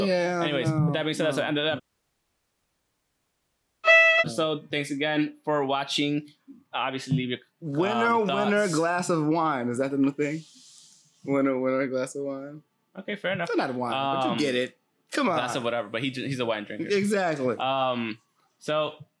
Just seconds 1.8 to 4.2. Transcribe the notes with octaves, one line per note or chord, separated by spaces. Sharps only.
E5